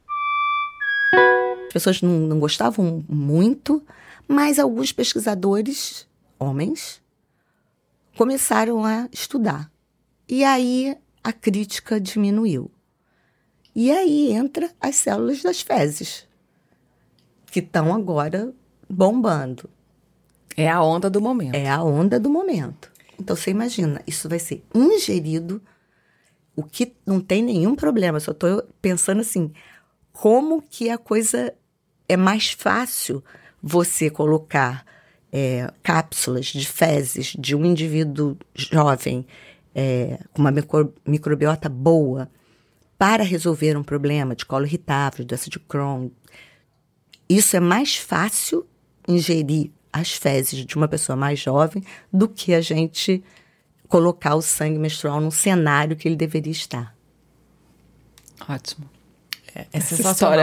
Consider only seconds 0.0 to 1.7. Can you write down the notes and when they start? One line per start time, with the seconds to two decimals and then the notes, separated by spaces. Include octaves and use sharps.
0.10 D6
0.82 G#6
1.13 F#4 B4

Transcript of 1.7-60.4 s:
pessoas não, não gostavam muito, mas alguns pesquisadores, homens, começaram a estudar. E aí a crítica diminuiu. E aí entra as células das fezes, que estão agora bombando. É a onda do momento. É a onda do momento. Então você imagina, isso vai ser ingerido, o que não tem nenhum problema. Só estou pensando assim, como que a coisa é mais fácil você colocar é, cápsulas de fezes de um indivíduo jovem é, com uma micro, microbiota boa para resolver um problema de colo irritável, doença de Crohn. Isso é mais fácil ingerir as fezes de uma pessoa mais jovem do que a gente colocar o sangue menstrual num cenário que ele deveria estar. Ótimo. É, essa história